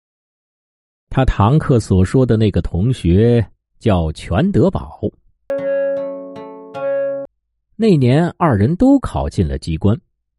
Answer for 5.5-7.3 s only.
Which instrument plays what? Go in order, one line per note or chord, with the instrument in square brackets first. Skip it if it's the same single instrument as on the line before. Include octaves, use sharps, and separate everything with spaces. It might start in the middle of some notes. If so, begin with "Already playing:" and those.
Already playing: [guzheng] A3 C#4
F#3
A3
A3
C#3 C#4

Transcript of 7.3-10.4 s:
那年二人都考进了机关，